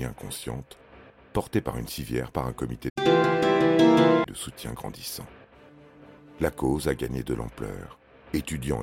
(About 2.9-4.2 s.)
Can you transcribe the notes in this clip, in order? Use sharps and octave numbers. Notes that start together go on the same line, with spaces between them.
G4
E3 F4
E3
G3 E4
E3
A#3 E4
E3 F4